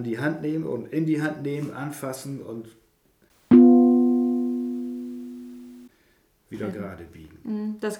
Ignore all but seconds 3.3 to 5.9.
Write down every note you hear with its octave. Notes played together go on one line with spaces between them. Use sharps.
B3 F4